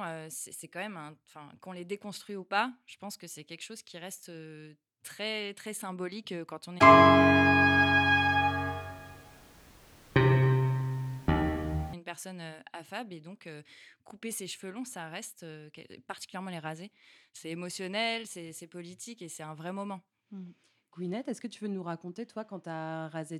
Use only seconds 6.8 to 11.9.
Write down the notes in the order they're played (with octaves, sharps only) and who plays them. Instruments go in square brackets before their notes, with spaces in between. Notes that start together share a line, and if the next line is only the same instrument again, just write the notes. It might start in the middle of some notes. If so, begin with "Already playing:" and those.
[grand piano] F#2 C#3 D6 [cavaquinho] E4 C6 [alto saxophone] G#5
[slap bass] C3
D#2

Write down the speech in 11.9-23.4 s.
une personne euh, affable et donc euh, couper ses cheveux longs, ça reste euh, particulièrement les raser. C'est émotionnel, c'est politique et c'est un vrai moment. Gwyneth, est-ce que tu veux nous raconter, toi, quand tu as rasé